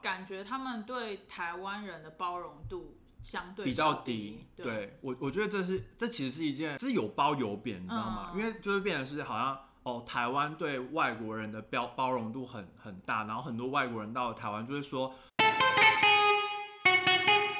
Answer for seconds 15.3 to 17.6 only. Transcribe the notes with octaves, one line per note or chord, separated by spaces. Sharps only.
A4
C5
G#4
A4
G#4
F#4
F#4
G#4